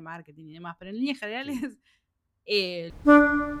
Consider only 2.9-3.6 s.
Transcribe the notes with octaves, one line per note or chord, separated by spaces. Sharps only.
D4